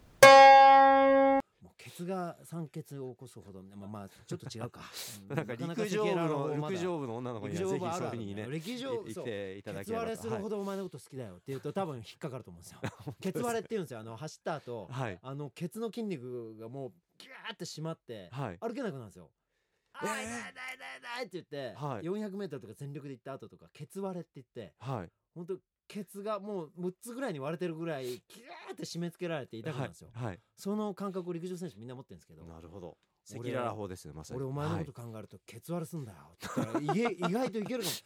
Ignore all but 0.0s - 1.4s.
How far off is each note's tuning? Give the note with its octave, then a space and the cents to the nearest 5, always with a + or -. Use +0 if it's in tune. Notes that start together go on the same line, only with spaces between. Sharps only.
C#4 -35